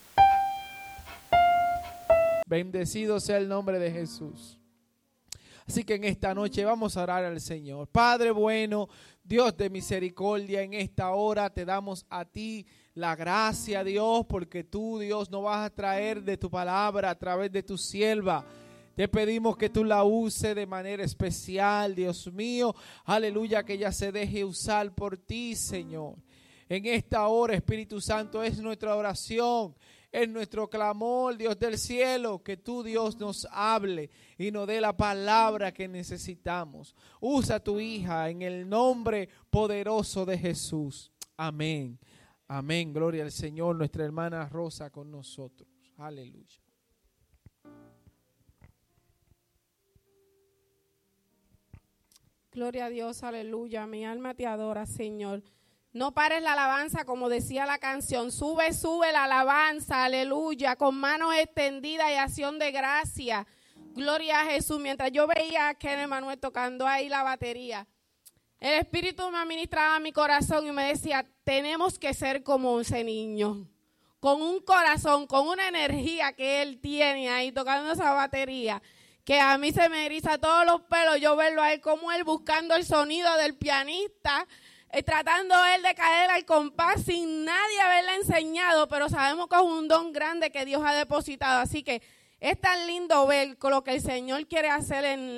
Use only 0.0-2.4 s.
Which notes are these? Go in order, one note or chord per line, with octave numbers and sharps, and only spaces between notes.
G5
F5
E5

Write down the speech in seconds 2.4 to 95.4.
Bendecido sea el nombre de Jesús. Así que en esta noche vamos a orar al Señor. Padre bueno, Dios de misericordia, en esta hora te damos a ti la gracia, Dios, porque tú, Dios, nos vas a traer de tu palabra a través de tu sierva. Te pedimos que tú la uses de manera especial, Dios mío. Aleluya, que ella se deje usar por ti, Señor. En esta hora, Espíritu Santo, es nuestra oración es nuestro clamor, Dios del cielo, que tú, Dios, nos hable y nos dé la palabra que necesitamos. Usa tu hija en el nombre poderoso de Jesús. Amén. Amén. Gloria al Señor, nuestra hermana Rosa con nosotros. Aleluya. Gloria a Dios, aleluya. Mi alma te adora, Señor. No pares la alabanza, como decía la canción. Sube, sube la alabanza, aleluya, con manos extendidas y acción de gracia. Gloria a Jesús. Mientras yo veía a Ken Manuel tocando ahí la batería, el Espíritu me administraba mi corazón y me decía, tenemos que ser como ese niño. Con un corazón, con una energía que él tiene ahí tocando esa batería que a mí se me eriza todos los pelos yo verlo a él como él buscando el sonido del pianista, tratando él de caer al compás sin nadie haberle enseñado, pero sabemos que es un don grande que Dios ha depositado. Así que es tan lindo ver lo que el Señor quiere hacer en